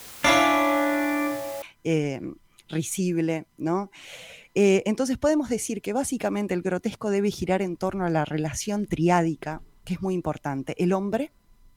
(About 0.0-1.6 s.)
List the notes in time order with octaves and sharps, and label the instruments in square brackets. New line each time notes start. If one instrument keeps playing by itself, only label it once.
[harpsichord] C#4 E4 F5 [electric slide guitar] D4 [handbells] C#5 E5 G#5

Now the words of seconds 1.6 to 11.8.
eh, risible, ¿no? Eh, entonces podemos decir que básicamente el grotesco debe girar en torno a la relación triádica, que es muy importante. El hombre,